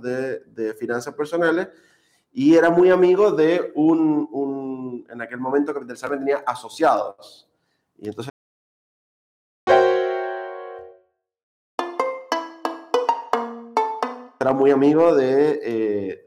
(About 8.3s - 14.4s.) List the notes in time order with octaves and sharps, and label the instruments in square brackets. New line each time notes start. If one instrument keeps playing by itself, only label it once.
[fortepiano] F#4 A#4 C5 C#5 E5 G5
[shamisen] F4
C5
E4
E4
B4
A#5
A#3
A4
B3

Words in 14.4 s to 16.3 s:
era muy amigo de, eh,